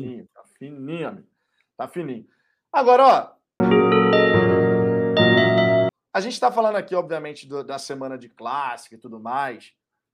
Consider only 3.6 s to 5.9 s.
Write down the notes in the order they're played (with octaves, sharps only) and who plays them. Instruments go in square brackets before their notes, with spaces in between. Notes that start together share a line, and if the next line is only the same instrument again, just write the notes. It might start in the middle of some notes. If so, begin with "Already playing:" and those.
Already playing: [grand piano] A#2 F#3 A#3 C#4
[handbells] G#4
A4
D#5
[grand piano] A#2 F#3 A#3 C#4
[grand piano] A#2 F#3 A#3 C#4 [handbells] D#5
[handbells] E5
E5